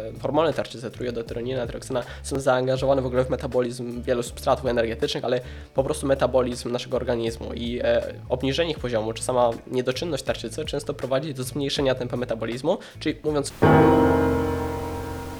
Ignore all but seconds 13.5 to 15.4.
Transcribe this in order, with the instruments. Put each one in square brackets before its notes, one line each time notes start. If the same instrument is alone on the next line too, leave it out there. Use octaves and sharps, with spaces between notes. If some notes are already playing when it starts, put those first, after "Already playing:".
[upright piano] F1 D#3 C4 E4 G#5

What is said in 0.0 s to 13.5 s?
hormony tarczycy, triodotyronina, tyroksyna są zaangażowane w ogóle w metabolizm wielu substratów energetycznych, ale po prostu metabolizm naszego organizmu i obniżenie ich poziomu, czy sama niedoczynność tarczycy często prowadzi do zmniejszenia tempa metabolizmu, czyli mówiąc